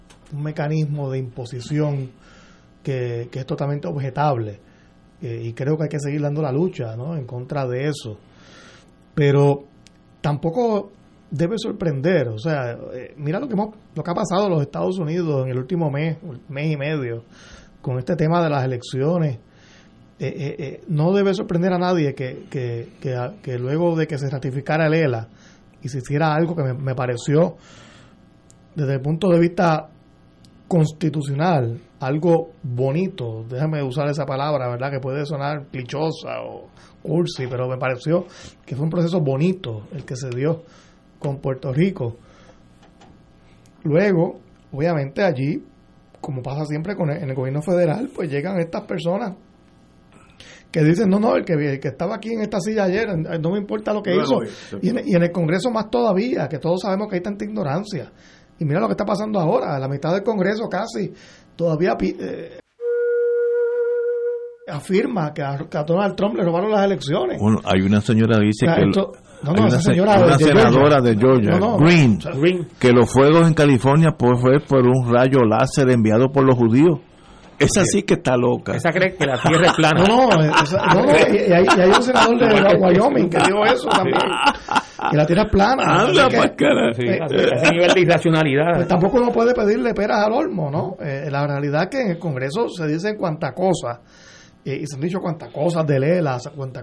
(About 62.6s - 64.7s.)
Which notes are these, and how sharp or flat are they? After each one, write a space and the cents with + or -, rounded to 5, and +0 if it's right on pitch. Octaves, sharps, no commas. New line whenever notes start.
A#4 +40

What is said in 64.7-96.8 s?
afirma que a, Donald Trump le robaron las elecciones. Bueno, hay una señora que dice que... no, no, una, señora una senadora de Georgia, Green, que los fuegos en California pues fue por un rayo láser enviado por los judíos Esa sí que está loca. Esa cree que la tierra es plana. No, no, esa- no, no, y, y hay, y hay un senador de Wyoming que dijo eso también. Que la tierra es plana. Anda, que. Sí, eh, ese ese nivel de irracionalidad. Pues tampoco uno puede pedirle peras al olmo, ¿no? Eh, la realidad es que en el Congreso se dicen cuantas cosas, eh, y se han dicho cuantas cosas de Lela, cuantas